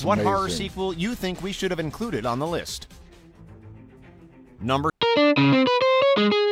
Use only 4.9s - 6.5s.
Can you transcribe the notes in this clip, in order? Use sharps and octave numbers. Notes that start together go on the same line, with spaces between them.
A#4
D4
C#3
C4
B4
C5
C#5
G#3
G#4